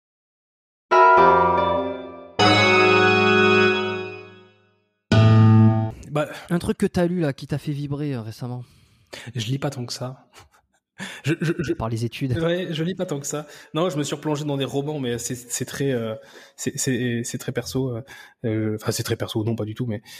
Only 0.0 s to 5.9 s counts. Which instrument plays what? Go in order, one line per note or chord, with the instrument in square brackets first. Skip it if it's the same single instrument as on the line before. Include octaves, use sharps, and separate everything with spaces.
[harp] F#4 A#4 E5 G#5 B5 F6
F2 G4 D6
D5
[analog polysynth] G#2 F#3 F#5 D#6 E6 G#6
[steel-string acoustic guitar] A2